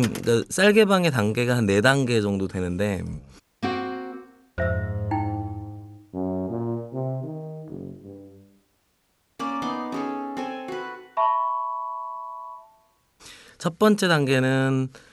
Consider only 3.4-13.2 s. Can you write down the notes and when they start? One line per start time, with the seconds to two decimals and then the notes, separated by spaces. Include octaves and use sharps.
3.63 A#3 C4 F#4
4.58 F2 G#2 C5 E5 E6
5.11 D#4 E4 G5
6.13 F#2
6.49 A#2
6.93 C3
7.23 D#3
7.68 F#1
8.03 G2
9.39 A#3 C#4 D5
9.62 B3 D#4 C6 D6
9.92 C#4 G#4 A4
10.37 C4 A4 G#5
10.68 F#4 B4
11.17 E5 A5 B5 C#6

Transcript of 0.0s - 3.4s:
그러니까 쌀 개방의 단계가 한네 단계 정도 되는데